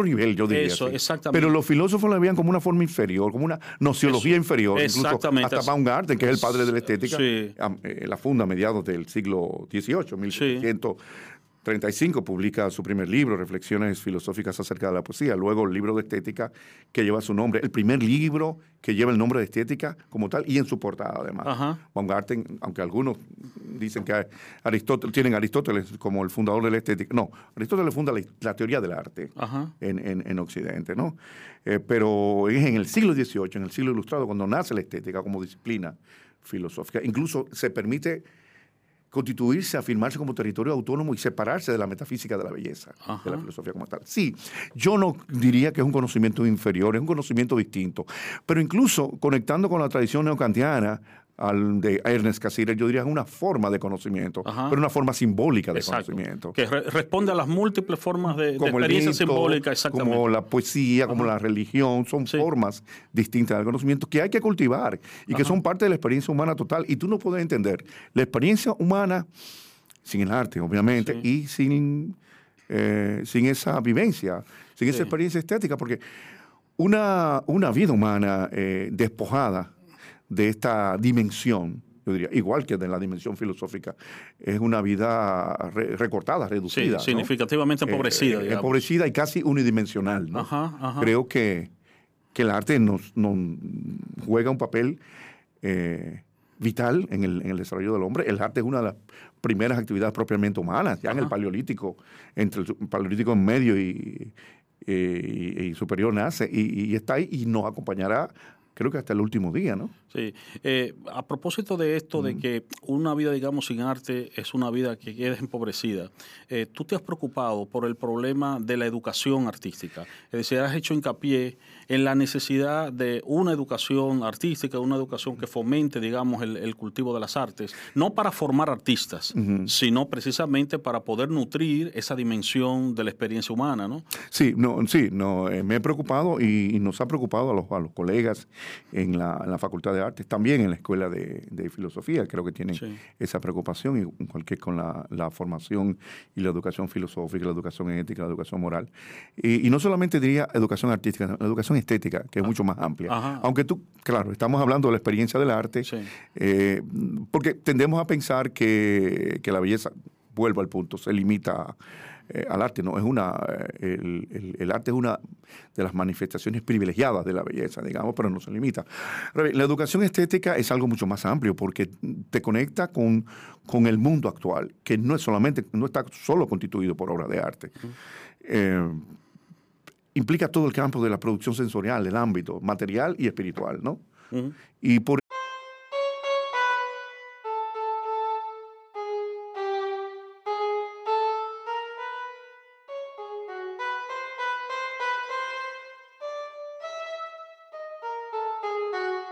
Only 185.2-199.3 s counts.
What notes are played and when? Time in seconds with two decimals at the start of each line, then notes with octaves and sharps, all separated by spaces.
185.31 C5
185.92 C#5
186.23 C#5
186.53 B4
187.44 A4
187.74 A4
188.04 A4
188.95 G#4
189.55 G4
190.46 G#4
191.06 A4
191.66 A#4
191.98 B4
192.88 C#5
193.18 G#4
193.48 F#4
193.79 B4
194.09 C5
194.39 B4
194.69 C5
195.00 B4
195.29 C5
196.21 D5
196.81 E5
197.72 D#5
198.03 A#4
198.33 A4
198.63 G#4
198.93 F#4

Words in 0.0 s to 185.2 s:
nivel, yo diría. Eso, exactamente. Pero los filósofos la veían como una forma inferior, como una nociología inferior. Exactamente. hasta Baumgarten, que es el padre de la estética, eh, la funda a mediados del siglo XVIII, 1700. 35 publica su primer libro, Reflexiones filosóficas acerca de la poesía, luego el libro de estética que lleva su nombre, el primer libro que lleva el nombre de estética como tal y en su portada además. Baumgarten, aunque algunos dicen que Aristóteles, tienen a Aristóteles como el fundador de la estética, no, Aristóteles funda la, teoría del arte en, Occidente, ¿no? Eh, pero es en el siglo XVIII, en el siglo ilustrado, cuando nace la estética como disciplina filosófica. Incluso se permite constituirse, afirmarse como territorio autónomo y separarse de la metafísica de la belleza, de la filosofía como tal. Sí, yo no diría que es un conocimiento inferior, es un conocimiento distinto, pero incluso conectando con la tradición neocantiana, al de Ernest Cassirer, yo diría es una forma de conocimiento, pero una forma simbólica de conocimiento. Que responde a las múltiples formas de, experiencia simbólica, exactamente. Como la poesía, como la religión, son formas distintas del conocimiento que hay que cultivar y que son parte de la experiencia humana total. Y tú no puedes entender la experiencia humana sin el arte, obviamente, y sin, eh, sin esa vivencia, sin esa experiencia estética, porque una, una vida humana eh, despojada, de esta dimensión, yo diría, igual que de la dimensión filosófica, es una vida recortada, reducida. Sí, significativamente eh, empobrecida. Eh, empobrecida y casi unidimensional. Creo que, el arte nos, juega un papel eh, vital en el, desarrollo del hombre. El arte es una de las primeras actividades propiamente humanas, ya en el paleolítico, entre el paleolítico en medio y, y, superior nace y, y, está ahí y nos acompañará creo que hasta el último día, ¿no? Sí. Eh, a propósito de esto, de que una vida, digamos, sin arte es una vida que queda empobrecida, eh, tú te has preocupado por el problema de la educación artística. Es decir, has hecho hincapié en la necesidad de una educación artística, una educación que fomente, digamos, el, cultivo de las artes, no para formar artistas, sino precisamente para poder nutrir esa dimensión de la experiencia humana, ¿no? Sí, no, sí, no, eh, me he preocupado y, nos ha preocupado a los, a los colegas en la, Facultad de Artes, también en la Escuela de, Filosofía, creo que tienen esa preocupación, igual que con la, formación y la educación filosófica, la educación ética, la educación moral. Y, no solamente diría educación artística, la educación estética, que es ah. mucho más amplia. Aunque tú, claro, estamos hablando de la experiencia del arte, eh, porque tendemos a pensar que, que la belleza, vuelvo al punto, se limita eh, al arte. No, es una, eh, el, arte es una de las manifestaciones privilegiadas de la belleza, digamos, pero no se limita. La educación estética es algo mucho más amplio porque te conecta con, con el mundo actual, que no es solamente, no está solo constituido por obras de arte. Eh, implica todo el campo de la producción sensorial, el ámbito material y espiritual, ¿no? Y por